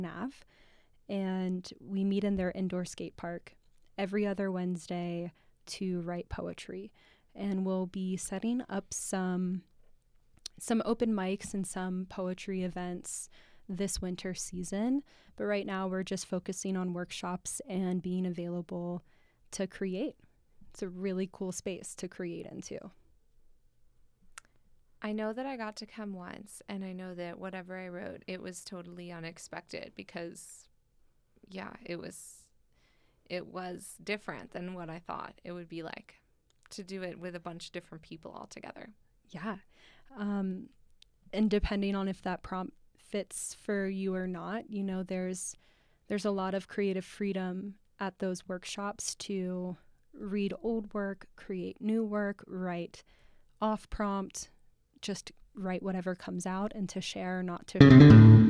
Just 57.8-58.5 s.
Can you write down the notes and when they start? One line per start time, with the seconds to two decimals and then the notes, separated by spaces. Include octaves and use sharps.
57.81 C#3
57.90 C3
58.00 D3
58.10 A2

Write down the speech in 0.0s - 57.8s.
Ave. And we meet in their indoor skate park every other Wednesday to write poetry. And we'll be setting up some some open mics and some poetry events this winter season. But right now we're just focusing on workshops and being available to create. It's a really cool space to create into. I know that I got to come once, and I know that whatever I wrote, it was totally unexpected because, yeah, it was, it was different than what I thought it would be like to do it with a bunch of different people all together. Yeah. Um, and depending on if that prompt fits for you or not, you know, there's there's a lot of creative freedom at those workshops to read old work, create new work, write off prompt, just write whatever comes out and to share, not to